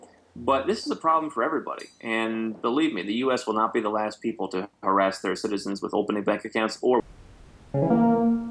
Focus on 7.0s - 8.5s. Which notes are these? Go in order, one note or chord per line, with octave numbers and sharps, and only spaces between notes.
C#3
E3
A#3